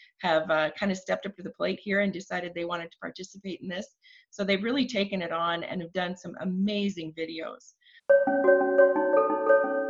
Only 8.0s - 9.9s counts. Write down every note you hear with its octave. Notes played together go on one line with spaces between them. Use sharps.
C#5
C#4
F#4 C#5
C#4
F#4 C#5
D#4
A4 C#5
D#4
A4 C#5
C#4